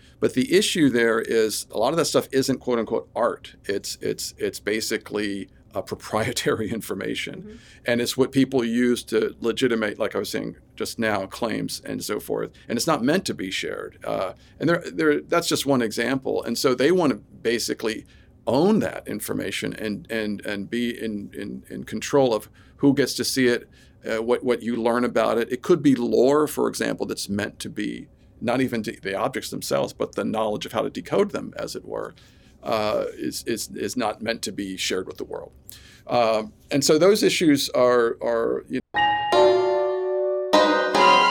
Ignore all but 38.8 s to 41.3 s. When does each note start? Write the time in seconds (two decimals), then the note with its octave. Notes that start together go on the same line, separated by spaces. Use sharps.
38.94 G#5 A#6 F7
39.32 F4 F#4 D5 A5
40.53 D#4 B4 C5
40.95 F#3 C4 G#4 B5 C6 F6